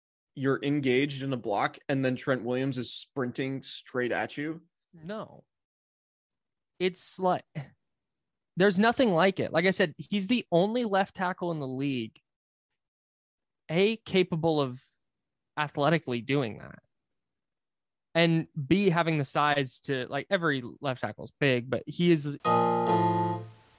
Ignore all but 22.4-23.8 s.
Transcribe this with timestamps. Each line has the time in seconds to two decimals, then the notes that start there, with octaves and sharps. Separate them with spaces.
22.45 A#2 F3 D#5
22.87 A2 F3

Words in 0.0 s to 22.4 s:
you're engaged in a block and then Trent Williams is sprinting straight at you? No. It's like there's nothing like it. Like I said, he's the only left tackle in the league, A, capable of athletically doing that. And B, having the size to like every left tackle is big, but he is